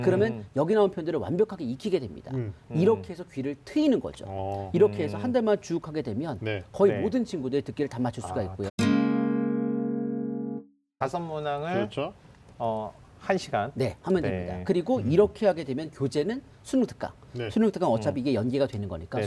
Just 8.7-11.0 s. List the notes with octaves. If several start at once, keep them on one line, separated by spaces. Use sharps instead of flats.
C#3 G#3 A#3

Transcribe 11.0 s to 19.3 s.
다섯 문항을 그렇죠. 어, 한 시간. 네, 하면 네. 됩니다. 그리고 이렇게 하게 되면 교재는 수능 특강. 네. 수능 특강 어차피 이게 연계가 되는 거니까 네네네.